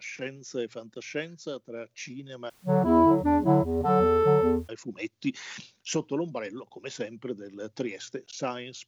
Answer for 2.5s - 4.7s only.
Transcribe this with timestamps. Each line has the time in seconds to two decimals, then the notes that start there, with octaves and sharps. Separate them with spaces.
2.64 D3 F#3
2.83 E2 E4
3.03 D3 F#3
3.23 E2 D4
3.43 D3 F#3 E4
3.63 E2
3.82 D3 F#3 A4
4.02 E2
4.22 D3 F#3
4.41 E2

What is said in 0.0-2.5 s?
scienza e fantascienza, tra cinema